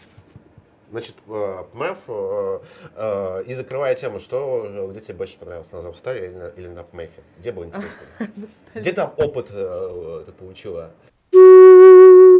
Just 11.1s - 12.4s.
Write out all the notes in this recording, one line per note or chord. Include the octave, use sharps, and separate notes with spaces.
F#4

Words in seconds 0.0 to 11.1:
Значит, э, ПМЭФ, э, э, и закрывая тему, что, э, где тебе больше понравилось, на Запстаре или на, или на ПМЭФе? Где было интереснее? Где там опыт э, ты получила?